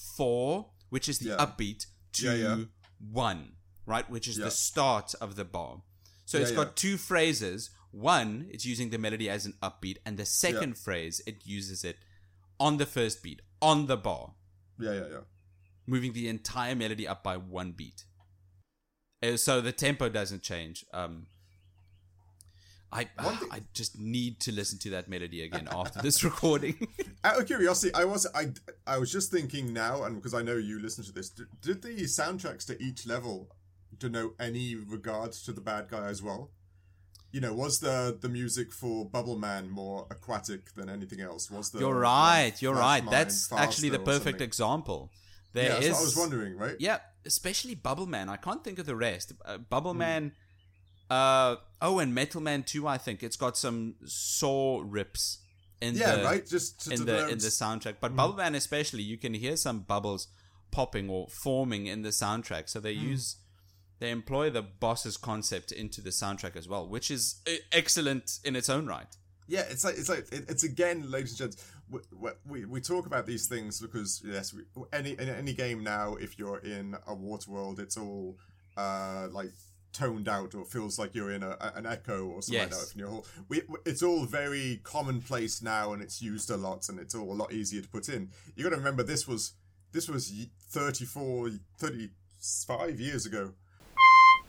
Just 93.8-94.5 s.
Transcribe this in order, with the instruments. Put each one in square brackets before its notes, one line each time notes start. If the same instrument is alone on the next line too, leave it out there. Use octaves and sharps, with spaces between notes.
[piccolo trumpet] C6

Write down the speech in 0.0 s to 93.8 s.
4, which is the upbeat to. 1, right, which is the start of the bar. So it's got two phrases. One, it's using the melody as an upbeat, and the second phrase, it uses it on the first beat, on the bar, Yeah, yeah, yeah. moving the entire melody up by one beat. Uh, So the tempo doesn't change. Um, I I just need to listen to that melody again after this recording. Out of curiosity, I was I I was just thinking now, and because I know you listen to this, did, did the soundtracks to each level denote any regard to the bad guy as well? You know, was the the music for Bubble Man more aquatic than anything else? Was the You're right. You're right. Mine That's actually the perfect example. Yeah, There that's is. I was wondering, right? Yeah, especially Bubble Man. I can't think of the rest. Uh. Bubble Man. Uh, oh, and Metal Man 2, I think. It's got some saw rips in Yeah, the right. Just to in the denote- in the soundtrack. But Bubble Man especially, you can hear some bubbles popping or forming in the soundtrack. So they Hmm. use they employ the boss's concept into the soundtrack as well, which is uh, excellent in its own right. Yeah, it's like it's like it's again, ladies and gents. We, we, we talk about these things because yes, we, any in any game now, if you're in a water world, it's all uh like toned out or feels like you're in a, an echo or something like Yes. that. In your whole, we, it's all very commonplace now, and it's used a lot, and it's all a lot easier to put in. You got to remember this was this was y- 34, 35 years ago.